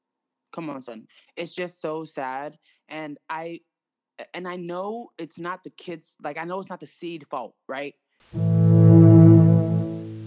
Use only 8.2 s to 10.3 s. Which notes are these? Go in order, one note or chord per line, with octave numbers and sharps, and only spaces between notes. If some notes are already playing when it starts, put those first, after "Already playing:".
A2 E3